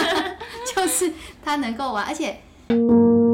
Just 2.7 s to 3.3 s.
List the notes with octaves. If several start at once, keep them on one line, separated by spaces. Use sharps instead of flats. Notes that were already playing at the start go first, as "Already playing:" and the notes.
Already playing: A#3
A#3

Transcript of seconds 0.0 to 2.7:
就是她能够玩，而且